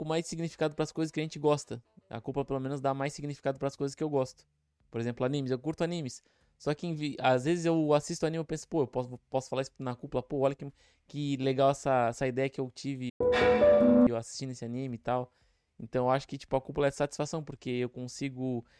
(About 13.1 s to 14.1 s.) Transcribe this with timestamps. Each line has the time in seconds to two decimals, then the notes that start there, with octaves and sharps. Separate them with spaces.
13.20 B4
13.41 B4
13.61 D5
13.80 B3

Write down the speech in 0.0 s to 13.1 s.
mais de significado pras coisas que a gente gosta. A cúpula, pelo menos, dá mais significado pras coisas que eu gosto. Por exemplo, animes. Eu curto animes. Só que às vezes eu assisto anime e eu penso, pô, eu posso, posso falar isso na cúpula. Pô, olha que, que legal essa, essa ideia que eu tive